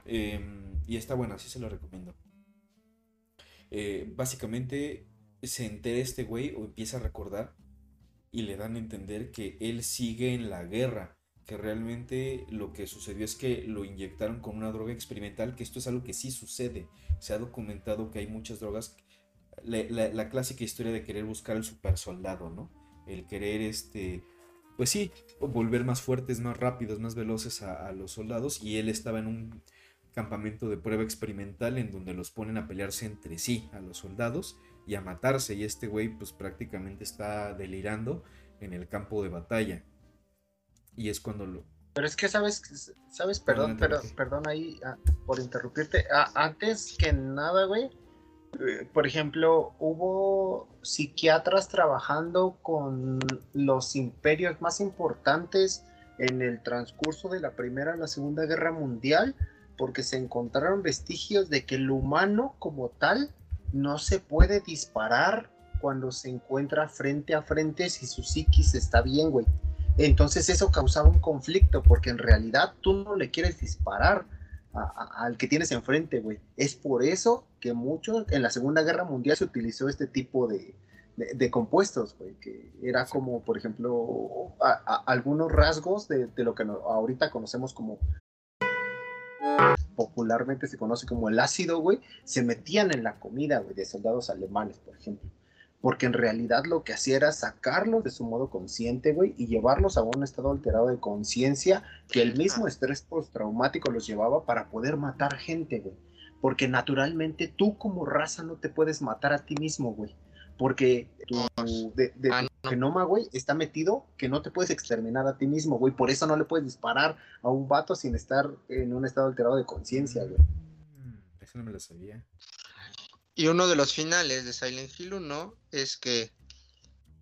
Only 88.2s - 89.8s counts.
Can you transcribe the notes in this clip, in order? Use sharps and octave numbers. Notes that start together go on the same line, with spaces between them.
B4
D4 A4 G#5
C#3 E3 G#3 F#4 A4 B4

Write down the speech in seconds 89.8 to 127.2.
popularmente se conoce como el ácido, güey, se metían en la comida, güey, de soldados alemanes, por ejemplo. Porque en realidad lo que hacía era sacarlos de su modo consciente, güey, y llevarlos a un estado alterado de conciencia que el mismo estrés postraumático los llevaba para poder matar gente, güey. Porque naturalmente tú como raza no te puedes matar a ti mismo, güey. Porque tu, de, de Ah, tu no. genoma, güey, está metido que no te puedes exterminar a ti mismo, güey. Por eso no le puedes disparar a un vato sin estar en un estado alterado de conciencia, güey. Mm, Eso no me lo sabía. Y uno de los finales de Silent Hill 1 es que